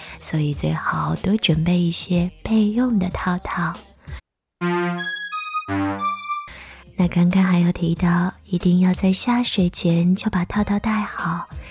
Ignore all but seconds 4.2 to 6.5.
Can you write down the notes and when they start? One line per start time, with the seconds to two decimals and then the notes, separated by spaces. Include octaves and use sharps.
4.61 F3
4.97 G#6
5.32 D#6
5.68 G2
5.98 D6